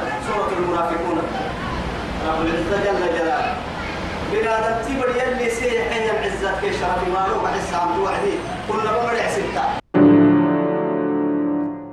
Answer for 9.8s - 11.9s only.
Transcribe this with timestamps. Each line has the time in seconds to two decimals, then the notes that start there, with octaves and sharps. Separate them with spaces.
9.94 A2 D3 F3 F#3 D4 G4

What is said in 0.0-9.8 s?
سورة المنافقون رب العزة جل جلاله. بنادم تبر يلي سيحين العزة في شرف مالو بحس عم توعدي كنا بمرع ستة